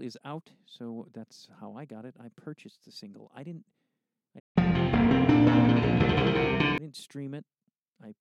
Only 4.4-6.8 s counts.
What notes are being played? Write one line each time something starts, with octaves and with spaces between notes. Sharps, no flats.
F1 F3
C3 F3
F1 A#3
C3 C4
A#2 D4
A#2
C4
A#1 F3
D3
A#1
C2 G3
F3
C2 D3
F3
C3
D3